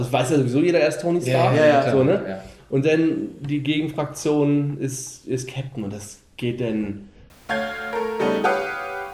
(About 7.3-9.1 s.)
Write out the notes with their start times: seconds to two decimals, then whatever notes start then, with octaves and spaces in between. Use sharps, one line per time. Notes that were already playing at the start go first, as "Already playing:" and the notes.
7.49 D2 C#5 F5 F6 G6 G#6
7.93 A3 A#4
8.19 C#3 G3 A3 B3 D#4
8.44 G4 B4 C#5 F5 F#5 D#6